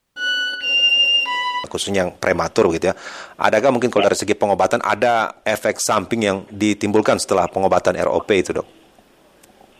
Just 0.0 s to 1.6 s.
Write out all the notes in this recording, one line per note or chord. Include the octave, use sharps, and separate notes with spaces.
F#6
F7
B5